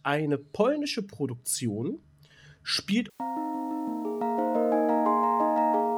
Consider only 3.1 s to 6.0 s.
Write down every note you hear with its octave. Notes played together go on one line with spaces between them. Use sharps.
C4 F5 A#5
D#4
C4
D#4
A#3
G#4
A#3 F5 A#5
D#4 C5 F5
A#3 A#4 D#5
D#4 D#5 G#5
A#3 F5 A#5
G#4 G#5 C6
A#3 F5 A#5
D#4 D#5 G#5
A#3 F5 A#5
G#4 F5 A#5